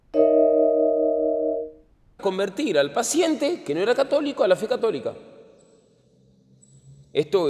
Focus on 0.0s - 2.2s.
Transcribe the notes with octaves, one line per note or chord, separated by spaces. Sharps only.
D#4 A#4 C#5 D#5 E5